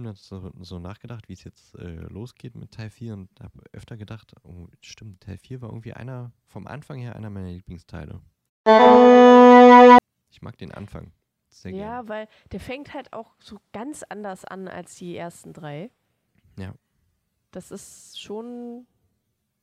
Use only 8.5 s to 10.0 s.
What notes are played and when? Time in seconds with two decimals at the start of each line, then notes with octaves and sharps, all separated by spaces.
8.67 A3
8.79 B3